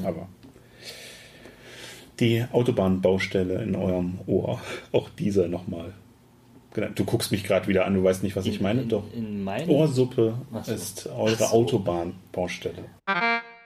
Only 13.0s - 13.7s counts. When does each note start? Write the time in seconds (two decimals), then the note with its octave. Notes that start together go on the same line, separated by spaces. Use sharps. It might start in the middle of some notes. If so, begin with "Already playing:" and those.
13.08 G3
13.14 F3
13.21 A#3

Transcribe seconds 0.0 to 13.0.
Aber die Autobahnbaustelle in eurem Ohr, auch dieser nochmal Genau, du guckst mich gerade wieder an, du weißt nicht, was in, ich meine. Doch. In meinem Ohrsuppe so. ist eure so. Autobahnbaustelle.